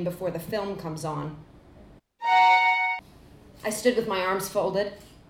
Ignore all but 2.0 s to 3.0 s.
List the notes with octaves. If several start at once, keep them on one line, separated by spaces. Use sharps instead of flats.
F#5 A#5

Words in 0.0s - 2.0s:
before the film comes on.